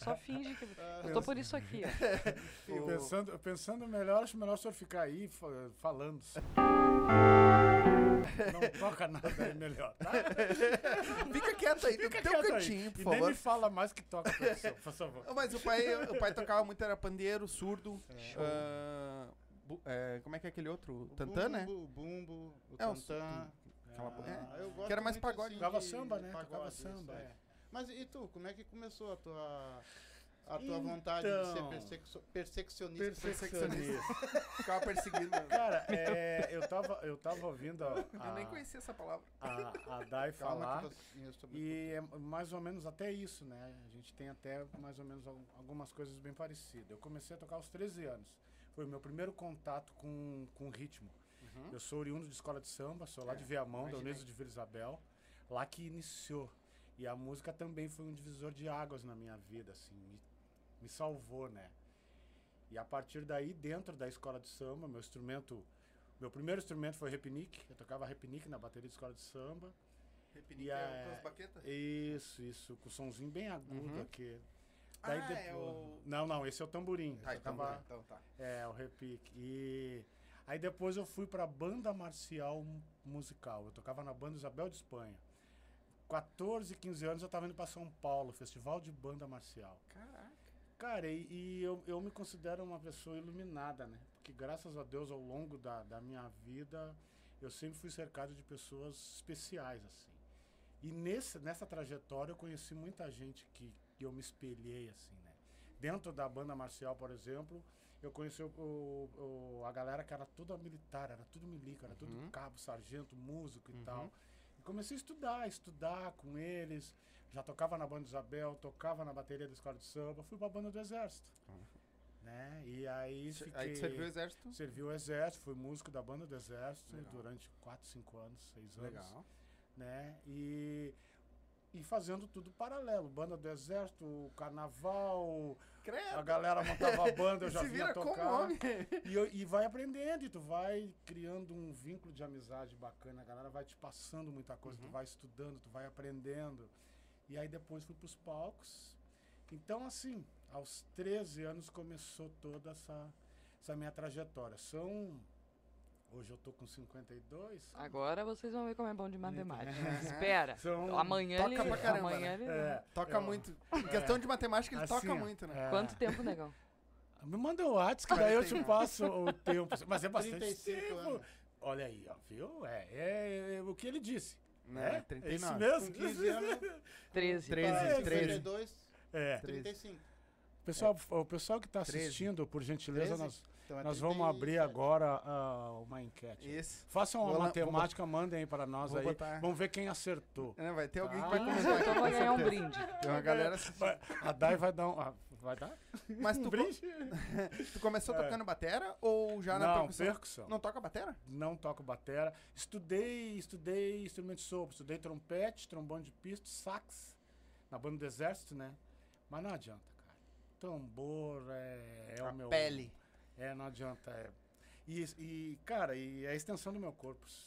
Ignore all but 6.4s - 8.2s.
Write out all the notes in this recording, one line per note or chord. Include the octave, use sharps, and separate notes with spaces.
C4 D4 G4 G#4
G#2 A3 G4 A4 F5
F#3 B3